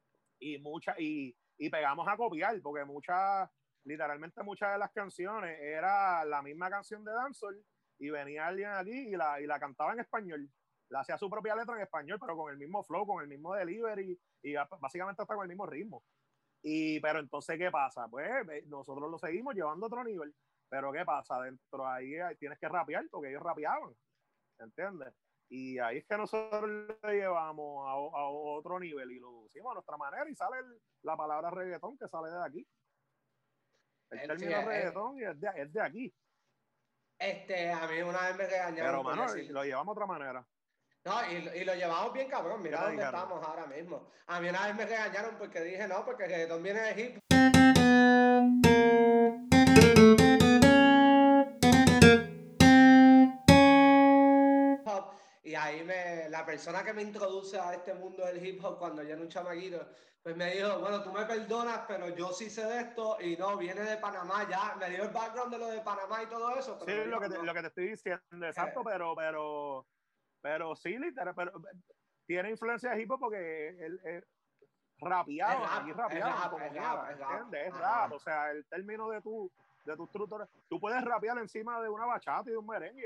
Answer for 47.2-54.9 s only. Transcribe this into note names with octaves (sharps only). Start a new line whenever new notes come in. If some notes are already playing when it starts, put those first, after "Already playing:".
C4
C4
B3
A#3
C4
C4
A3
A#3
A3
C4
B3
C#4
B3
C4
B3
A#3
C4
C#4